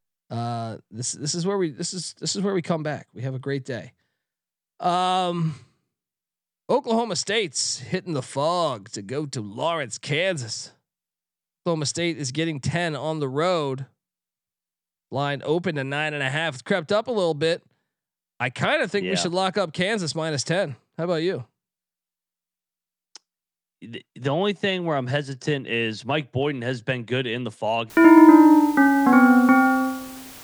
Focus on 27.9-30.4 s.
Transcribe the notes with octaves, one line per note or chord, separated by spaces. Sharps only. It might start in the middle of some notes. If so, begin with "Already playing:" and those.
E4
D#4
D#4
D4
C#4
B3
C4
C4